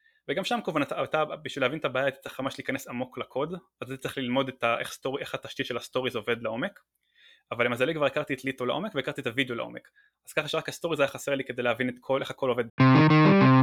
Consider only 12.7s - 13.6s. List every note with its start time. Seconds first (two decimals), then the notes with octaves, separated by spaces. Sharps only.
12.80 C3
12.95 D#3
13.10 D#3
13.25 G3
13.41 C3